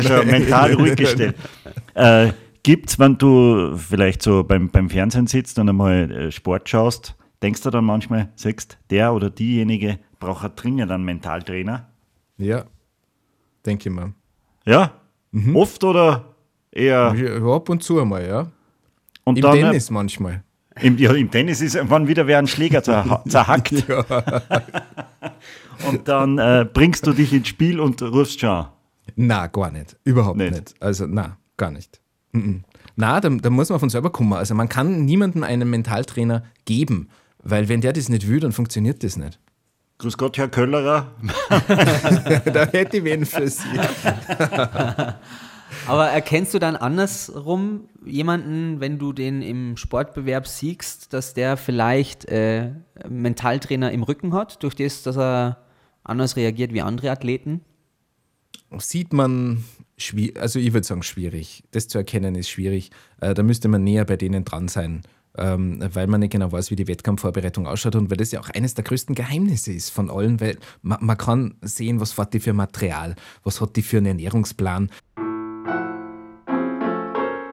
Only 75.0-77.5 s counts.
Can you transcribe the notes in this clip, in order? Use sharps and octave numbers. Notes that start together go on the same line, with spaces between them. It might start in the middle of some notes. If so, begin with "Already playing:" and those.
A2
A2 F3 E5 F#5
F3 C4 C#4 E4 G#4
F3 A3 C#4
C#4 A4 A#4 C5 C#5